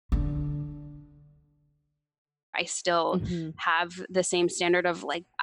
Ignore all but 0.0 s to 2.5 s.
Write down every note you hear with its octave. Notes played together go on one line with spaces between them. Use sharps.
D3